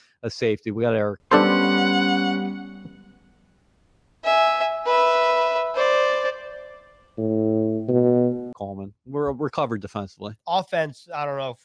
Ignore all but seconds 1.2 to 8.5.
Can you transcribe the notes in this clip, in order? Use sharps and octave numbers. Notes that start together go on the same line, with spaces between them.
G3 B3 C#4 D4 A4 C5 F#5 C6
E5 G#5
B4 E5
C5 D5
A2
B2